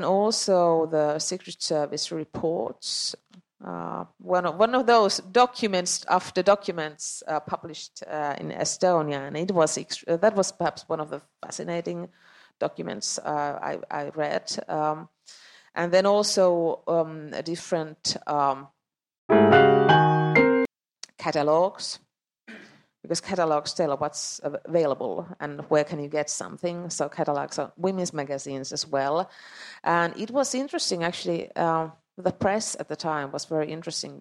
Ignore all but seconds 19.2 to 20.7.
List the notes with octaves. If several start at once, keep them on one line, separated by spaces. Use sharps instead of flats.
G#2 G#3 A3 E4 G4
C#3 G#3 F#4 G4 F5 F#6
D#3 F#4 G#5 G6 F#7
C4 A#4 C7